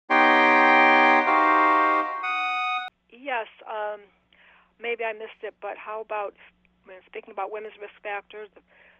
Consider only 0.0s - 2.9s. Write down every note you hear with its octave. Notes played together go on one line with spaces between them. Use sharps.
B3 D#4 G4 C#5 G5 C6
D#4 F#4 G4 C5 F5
F#5 D#6